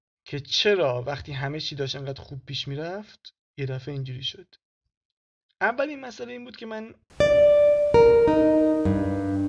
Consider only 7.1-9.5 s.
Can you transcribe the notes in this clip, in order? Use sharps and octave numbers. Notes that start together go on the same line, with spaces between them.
D5
A#4
D#4
G2